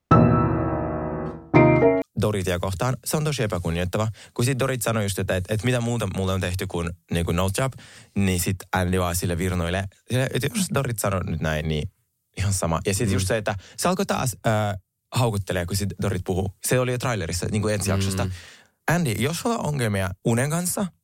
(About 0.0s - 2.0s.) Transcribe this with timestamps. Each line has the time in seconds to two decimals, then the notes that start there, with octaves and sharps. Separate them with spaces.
0.11 A1 D#2 B2 E3 E6
1.54 D#2 C3 D#4 F4 C7 D7
1.81 C#4 A#4 E5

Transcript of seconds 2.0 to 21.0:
Doritia kohtaan, se on tosi epäkunnioittava. Kun sitten Dorit sanoi just, että, että, että mitä muuta mulle on tehty kuin, niin kuin no job, niin sitten Andy vaan sille virnoille. Että jos Dorit sanoi nyt näin, niin ihan sama. Ja sitten mm. just se, että se alkoi taas äh, haukuttelee, kun sit Dorit puhuu. Se oli jo trailerissa, niin kuin ensi jaksosta. Mm. Andy, jos sulla on ongelmia unen kanssa,